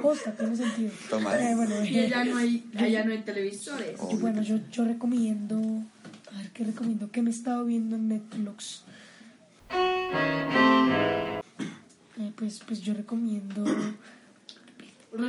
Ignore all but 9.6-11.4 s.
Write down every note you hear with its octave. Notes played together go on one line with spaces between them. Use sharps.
F#4
D#3 E3 C#4
A3 C4 G4
G#2 E3